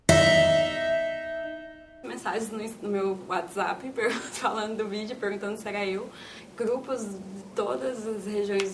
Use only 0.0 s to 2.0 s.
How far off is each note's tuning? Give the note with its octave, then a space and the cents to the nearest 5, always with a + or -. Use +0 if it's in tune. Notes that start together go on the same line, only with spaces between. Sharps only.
D#4 +0 E5 +0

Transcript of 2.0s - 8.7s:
mensagens no, no meu WhatsApp falando do vídeo, perguntando se era eu. Grupos de todas as regiões